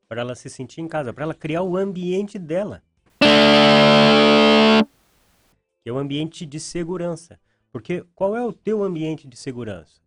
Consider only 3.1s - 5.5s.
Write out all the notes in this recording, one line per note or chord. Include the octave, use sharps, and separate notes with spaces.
A3 D4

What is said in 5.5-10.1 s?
que é o ambiente de segurança. Porque qual é o teu ambiente de segurança?